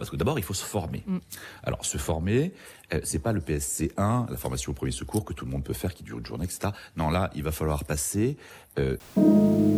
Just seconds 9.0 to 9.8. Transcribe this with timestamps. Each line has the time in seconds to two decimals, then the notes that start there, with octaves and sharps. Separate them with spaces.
9.16 G#1 G#2 F3 A3 D#4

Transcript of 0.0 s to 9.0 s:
Parce que d'abord, il faut se former. Mm. Alors, se former, euh, c'est pas le PSC 1, la formation au premier secours que tout le monde peut faire, qui dure une journée, etc. Non, là, il va falloir passer euh,